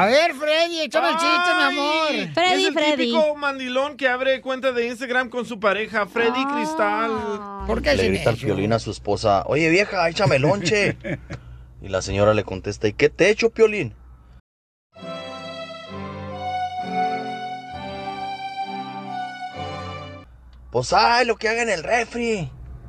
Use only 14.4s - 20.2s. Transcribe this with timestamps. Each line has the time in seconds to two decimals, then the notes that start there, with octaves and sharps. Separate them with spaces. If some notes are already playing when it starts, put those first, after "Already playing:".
14.97 F#2 E3 G3 C4 E5
15.88 F#2 D3 G3 C5
16.34 F#5
16.79 C3 F#3 A3 F#5
17.25 F#5
17.71 E2 C3 G3 D4 G5
18.62 C3 G3 D4
19.07 F#5
19.53 F#2 D3 F#3 C4 D5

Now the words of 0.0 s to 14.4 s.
A ver, Freddy, échame el chiste, mi amor. Freddy, es el Freddy. típico mandilón que abre cuenta de Instagram con su pareja, Freddy Cristal. ¿Por qué Le grita al Piolín a su esposa, oye vieja, échame lonche. y la señora le contesta, ¿y qué te echo, Piolín?